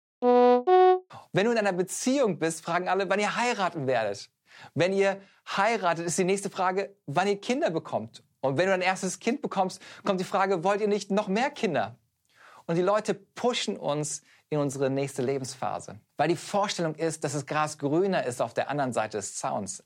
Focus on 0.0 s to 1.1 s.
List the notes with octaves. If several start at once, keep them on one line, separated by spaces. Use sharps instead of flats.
B3
F#4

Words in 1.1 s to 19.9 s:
Wenn du in einer Beziehung bist, fragen alle, wann ihr heiraten werdet. Wenn ihr heiratet, ist die nächste Frage, wann ihr Kinder bekommt. Und wenn du dein erstes Kind bekommst, kommt die Frage, wollt ihr nicht noch mehr Kinder? Und die Leute pushen uns in unsere nächste Lebensphase. Weil die Vorstellung ist, dass das Gras grüner ist auf der anderen Seite des Zauns.